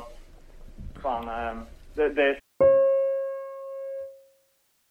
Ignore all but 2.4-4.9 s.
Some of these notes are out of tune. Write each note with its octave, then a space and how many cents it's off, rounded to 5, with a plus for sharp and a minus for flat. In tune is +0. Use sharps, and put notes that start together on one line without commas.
C#5 -40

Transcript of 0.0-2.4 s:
att fan, äh, det, det,